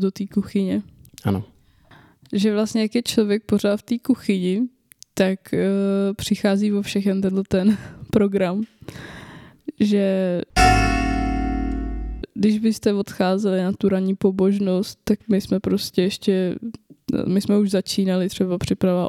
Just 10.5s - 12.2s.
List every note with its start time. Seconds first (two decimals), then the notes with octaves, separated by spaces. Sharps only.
10.57 D#1 G#1 F4 F#4 A4 F#5